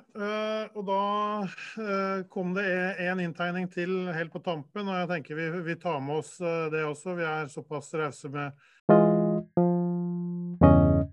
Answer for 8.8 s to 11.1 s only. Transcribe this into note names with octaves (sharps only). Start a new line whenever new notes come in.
E3 G#3 F4 D#5
F3
E2 G2 C#3 C#4 D#5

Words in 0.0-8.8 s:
Uh, og da uh, kom det en inntegning til helt på tampen, og jeg tenker vi, vi tar med oss uh, det også. Vi er såpass rause med